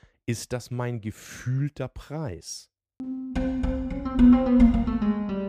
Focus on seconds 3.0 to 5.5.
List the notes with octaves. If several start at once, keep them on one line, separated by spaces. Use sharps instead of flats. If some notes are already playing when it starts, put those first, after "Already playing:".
Already playing: C4
C4
C4
C#4
C4
B3
C4
B3
A#3
A#3
A3
G#3
G3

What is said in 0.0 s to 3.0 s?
ist das mein gefühlter Preis?